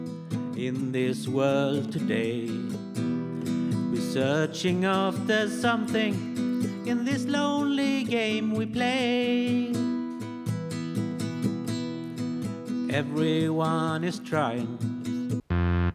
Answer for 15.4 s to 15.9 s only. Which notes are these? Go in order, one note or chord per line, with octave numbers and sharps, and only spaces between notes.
F2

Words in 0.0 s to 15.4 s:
in this world today. Searching after something in this lonely game we play. Everyone is trying